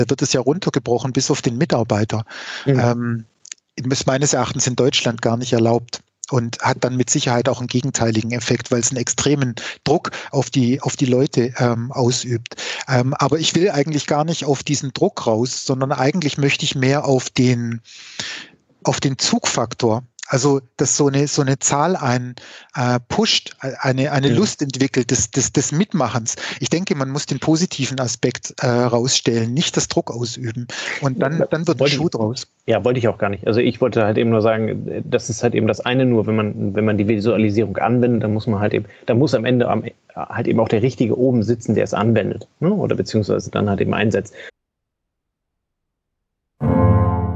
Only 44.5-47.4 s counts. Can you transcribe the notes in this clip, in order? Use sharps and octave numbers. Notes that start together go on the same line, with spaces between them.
F2 G#2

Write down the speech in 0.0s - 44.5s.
Da wird es ja runtergebrochen bis auf den Mitarbeiter. Mhm. Ähm, ist meines Erachtens in Deutschland gar nicht erlaubt und hat dann mit Sicherheit auch einen gegenteiligen Effekt, weil es einen extremen Druck auf die, auf die Leute ähm, ausübt. Ähm, aber ich will eigentlich gar nicht auf diesen Druck raus, sondern eigentlich möchte ich mehr auf den, auf den Zugfaktor also, dass so eine, so eine Zahl ein äh, pusht, eine, eine ja. Lust entwickelt des, des, des Mitmachens. Ich denke, man muss den positiven Aspekt äh, rausstellen, nicht das Druck ausüben. Und dann, dann wird ein Schuh draus. Ja, wollte ich auch gar nicht. Also ich wollte halt eben nur sagen, das ist halt eben das eine nur, wenn man, wenn man die Visualisierung anwendet, dann muss man halt eben, da muss am Ende am, halt eben auch der Richtige oben sitzen, der es anwendet, ne? oder beziehungsweise dann halt eben einsetzt.